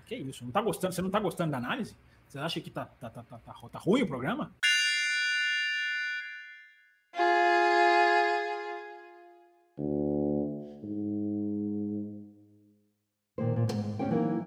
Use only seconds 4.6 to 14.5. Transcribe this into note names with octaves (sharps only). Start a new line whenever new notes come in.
F#6 G#6 A6 C7 D7 F7
F4 G#4
D2
G#2
A#2 D#3 A#3 C5
A#2
D2 G#2
D2 G#2 C#4 G4 C5 G5
E3 F#3 A#3 D#4 A#4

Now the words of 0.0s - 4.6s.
Que isso? Não tá gostando? Você não tá gostando da análise? Você acha que tá, tá, tá, tá, tá, tá ruim o programa?